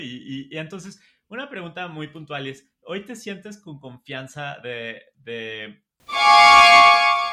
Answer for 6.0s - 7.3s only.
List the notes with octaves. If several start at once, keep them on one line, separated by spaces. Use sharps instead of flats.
F5 G#5 C#6 D6